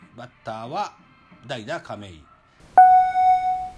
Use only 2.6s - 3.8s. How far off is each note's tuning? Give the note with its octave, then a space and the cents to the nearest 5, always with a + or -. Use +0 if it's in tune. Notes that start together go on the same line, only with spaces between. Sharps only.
F#5 +0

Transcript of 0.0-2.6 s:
バッターは代打亀井。